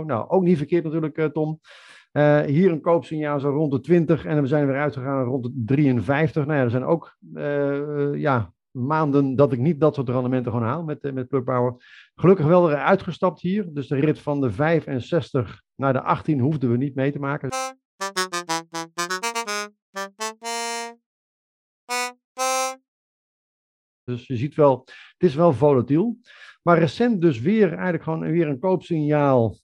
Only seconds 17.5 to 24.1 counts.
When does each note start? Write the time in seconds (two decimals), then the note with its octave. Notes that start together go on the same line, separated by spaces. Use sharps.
17.52 C4
18.01 G3
18.17 F#3
18.33 F3
18.49 E3
18.74 E3
18.98 F3
19.10 F#3
19.23 A#3
19.35 A#3
19.47 G#3
19.96 G3
20.20 A3
20.44 A#3
21.90 B3
22.39 C4